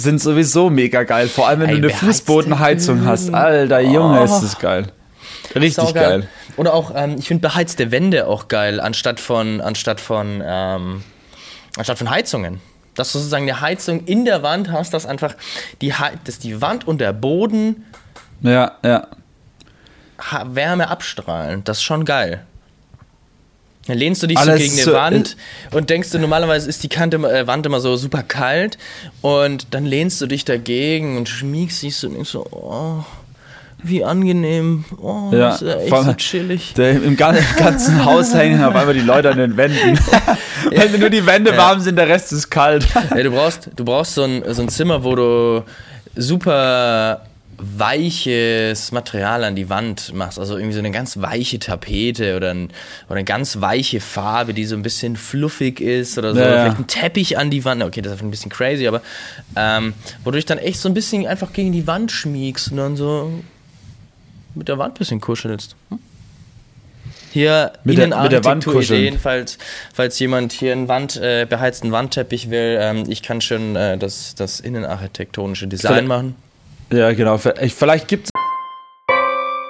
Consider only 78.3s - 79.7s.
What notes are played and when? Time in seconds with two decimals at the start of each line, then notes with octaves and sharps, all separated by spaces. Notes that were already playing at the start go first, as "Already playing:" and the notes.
78.35 C6
79.09 C5 C#5 B5 D6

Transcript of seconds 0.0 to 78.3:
sind sowieso mega geil. Vor allem, wenn Ey, du eine Fußbodenheizung hast. Alter Junge, oh. ist das geil. Richtig geil. Oder auch, ähm, ich finde beheizte Wände auch geil, anstatt von, anstatt von, ähm, anstatt von Heizungen. Dass du sozusagen eine Heizung in der Wand hast, dass einfach die, dass die Wand und der Boden ja, ja. Wärme abstrahlen. Das ist schon geil. Dann lehnst du dich Alles so gegen so, eine Wand und denkst du, normalerweise ist die Kante, äh, Wand immer so super kalt und dann lehnst du dich dagegen und schmiegst dich so und denkst so, oh, wie angenehm. Oh, ja, ist ja echt so chillig. Der, Im ganzen Haus hängen auf einmal die Leute an den Wänden. Wenn nur die Wände ja. warm sind, der Rest ist kalt. Ja, du brauchst, du brauchst so, ein, so ein Zimmer, wo du super weiches Material an die Wand machst, also irgendwie so eine ganz weiche Tapete oder, ein, oder eine ganz weiche Farbe, die so ein bisschen fluffig ist oder so, ja, oder vielleicht ein Teppich an die Wand, okay, das ist ein bisschen crazy, aber ähm, wo du dich dann echt so ein bisschen einfach gegen die Wand schmiegst und dann so mit der Wand ein bisschen kuschelst. Hm? Hier mit Innenarchitektur-Ideen, falls, falls jemand hier einen Wand, äh, beheizten Wandteppich will. Ähm, ich kann schon äh, das, das innenarchitektonische Design vielleicht, machen. Ja, genau. Vielleicht gibt